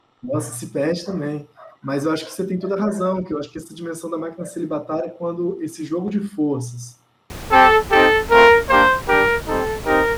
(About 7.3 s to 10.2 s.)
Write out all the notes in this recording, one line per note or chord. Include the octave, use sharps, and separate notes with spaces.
C4 G4 A4
C4 D#4 G4 A4
A3 C4 F4 A#4
A#3 D4 G4 C5
G3 D4 G4 A#4
G3 C4 D#4 A4
C4 D#4 G4 A#4